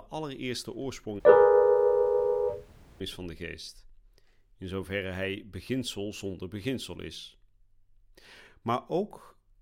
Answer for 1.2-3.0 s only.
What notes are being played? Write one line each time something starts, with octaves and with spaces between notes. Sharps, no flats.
G#4 A#4 B4 D5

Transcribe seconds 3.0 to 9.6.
is van de Geest, in zoverre hij beginsel zonder beginsel is. Maar ook